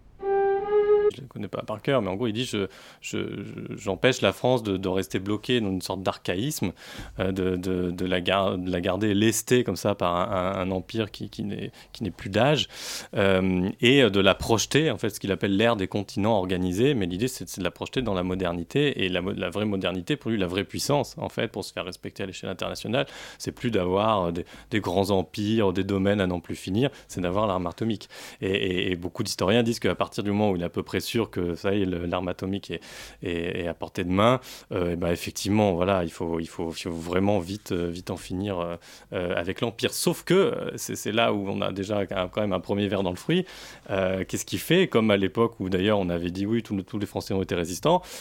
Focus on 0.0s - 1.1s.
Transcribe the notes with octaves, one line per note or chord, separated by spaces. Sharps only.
G4
G#4